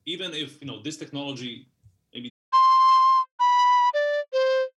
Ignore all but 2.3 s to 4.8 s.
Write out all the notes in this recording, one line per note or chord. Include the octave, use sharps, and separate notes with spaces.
C6
B5
D5
C5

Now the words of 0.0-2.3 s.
even if you know this technology maybe